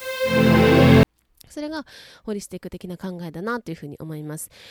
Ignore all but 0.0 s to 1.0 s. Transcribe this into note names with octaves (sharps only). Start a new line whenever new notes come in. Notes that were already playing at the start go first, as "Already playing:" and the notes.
Already playing: C5
F2 C3 E3 A3 C4
C#5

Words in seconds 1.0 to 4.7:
それがホリスティック的な考えだなというふうに思います。